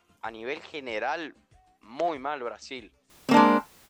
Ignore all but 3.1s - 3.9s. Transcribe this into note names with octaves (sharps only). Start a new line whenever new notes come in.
G#3 A#3 C4 D4